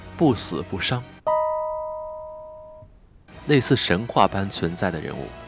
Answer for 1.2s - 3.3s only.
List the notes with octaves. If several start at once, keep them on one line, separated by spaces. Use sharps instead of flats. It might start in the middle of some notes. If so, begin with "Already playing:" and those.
D#5 A#5 B5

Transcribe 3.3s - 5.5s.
类似神话般存在的人物。